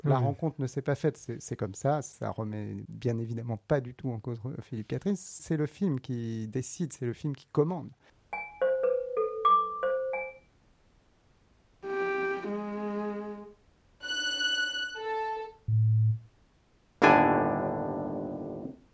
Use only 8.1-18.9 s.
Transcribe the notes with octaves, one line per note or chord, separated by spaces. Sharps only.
G#5
C5
B4
A4
D6
C5
G#5
G4
G#3
F#6
A4
A2
G1 D#2 A2 D3 D4 G#5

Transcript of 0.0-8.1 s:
La Oui. rencontre ne s'est pas faite, c'est comme ça. Ça remet bien évidemment pas du tout en cause Philippe Catherine. C'est le film qui décide, c'est le film qui commande.